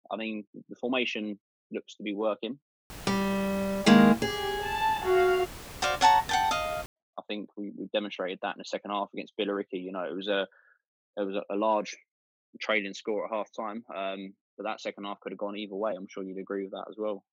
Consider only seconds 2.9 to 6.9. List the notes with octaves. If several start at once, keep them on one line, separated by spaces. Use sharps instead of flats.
G3
D#3 G#3 A#3
G4 G#4
A5
F#4 F5
F#4 C5 D5 F5
C#5 F#5 A5 A#5
F#5 G5 A5
D#5 F5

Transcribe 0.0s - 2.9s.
I mean, the formation looks to be working.